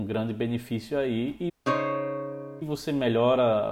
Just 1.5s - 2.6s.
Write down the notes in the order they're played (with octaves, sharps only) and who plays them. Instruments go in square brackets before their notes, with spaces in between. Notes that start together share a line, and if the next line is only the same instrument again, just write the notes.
[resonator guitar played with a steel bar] C#3 D#4 C5 C#5